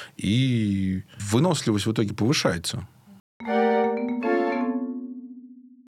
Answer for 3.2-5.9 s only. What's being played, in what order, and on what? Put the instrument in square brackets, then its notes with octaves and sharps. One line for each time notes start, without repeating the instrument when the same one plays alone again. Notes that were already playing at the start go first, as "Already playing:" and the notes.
[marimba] A#3
[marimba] A3 [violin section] G4 A#4 D5 F#5
[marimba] A#3
B3
A#3
[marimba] C#4 [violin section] F4 A4 C#5 F5 A5
[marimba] B3
C4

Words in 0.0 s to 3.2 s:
И выносливость в итоге повышается.